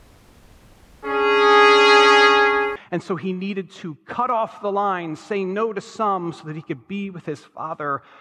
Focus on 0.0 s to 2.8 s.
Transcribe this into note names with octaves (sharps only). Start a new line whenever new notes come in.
C#4 D4 G#4